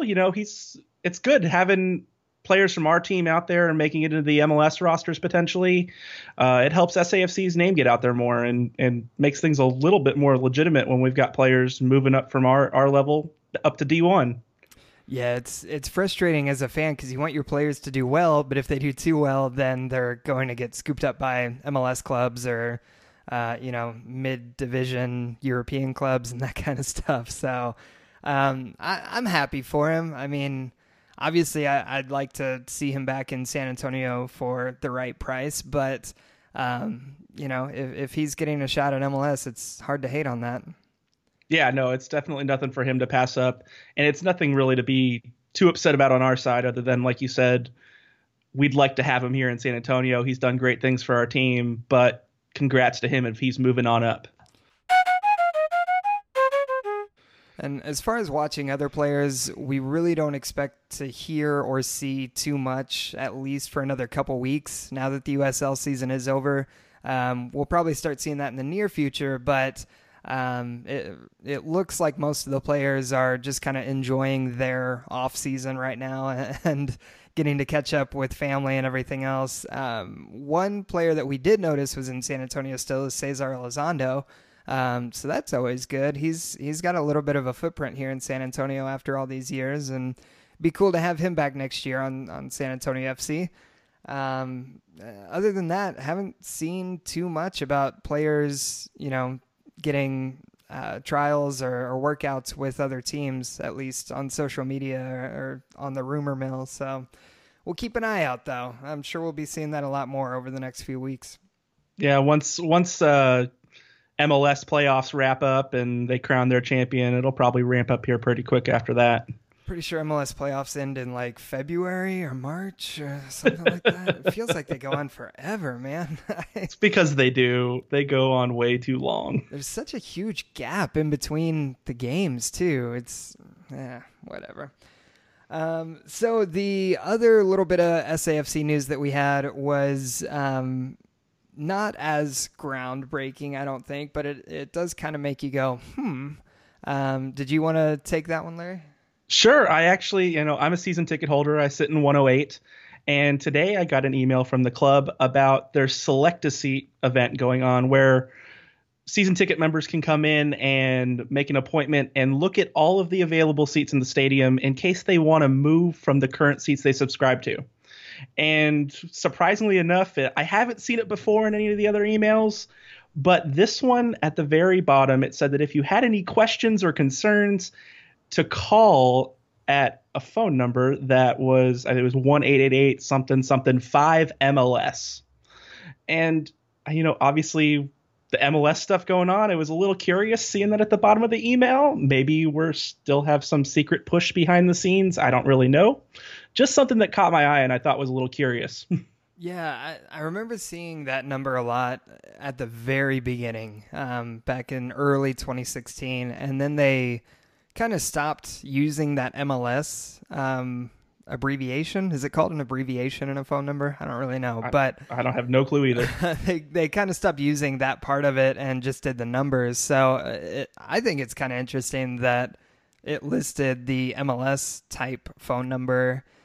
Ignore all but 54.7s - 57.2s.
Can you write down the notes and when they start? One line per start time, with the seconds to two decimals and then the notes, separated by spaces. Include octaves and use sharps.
54.90 F#5
55.06 F#5
55.23 G#5
55.38 F5
55.54 D#5
55.72 F5
55.87 F#5
56.04 G#5
56.36 C5
56.52 C#5
56.68 C5
56.84 G#4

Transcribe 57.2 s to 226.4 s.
And as far as watching other players, we really don't expect to hear or see too much, at least for another couple weeks. Now that the USL season is over, um, we'll probably start seeing that in the near future, but um, it, it looks like most of the players are just kind of enjoying their off season right now and getting to catch up with family and everything else. Um, one player that we did notice was in San Antonio still is Cesar Elizondo. Um, so that's always good. He's he's got a little bit of a footprint here in San Antonio after all these years, and be cool to have him back next year on on San Antonio FC. Um, uh, other than that, haven't seen too much about players, you know, getting uh, trials or, or, workouts with other teams, at least on social media or, or, on the rumor mill. So we'll keep an eye out, though. I'm sure we'll be seeing that a lot more over the next few weeks. Yeah, once once uh, MLS playoffs wrap up and they crown their champion, it'll probably ramp up here pretty quick after that pretty sure MLS playoffs end in like February or March or something like that. It feels like they go on forever, man. it's because they do. They go on way too long. There's such a huge gap in between the games too. It's yeah, whatever. Um, so the other little bit of SAFC news that we had was um, not as groundbreaking, I don't think, but it, it does kind of make you go, hmm. Um, did you want to take that one, Larry? Sure. I actually, you know, I'm a season ticket holder. I sit in 108. And today I got an email from the club about their select a seat event going on where season ticket members can come in and make an appointment and look at all of the available seats in the stadium in case they want to move from the current seats they subscribe to. And surprisingly enough, I haven't seen it before in any of the other emails, but this one at the very bottom, it said that if you had any questions or concerns, to call at a phone number that was I think it was one eight eight eight something something five MLS, and you know obviously the MLS stuff going on. I was a little curious seeing that at the bottom of the email. Maybe we're still have some secret push behind the scenes. I don't really know. Just something that caught my eye and I thought was a little curious. Yeah, I, I, remember seeing that number a lot at the very beginning, um, back in early 2016, and then they kind of stopped using that MLS um, abbreviation. Is it called an abbreviation in a phone number? I don't really know, I, but I don't have no clue either. they they kind of stopped using that part of it and just did the numbers. So uh, it, I think it's kind of interesting that it listed the MLS type phone number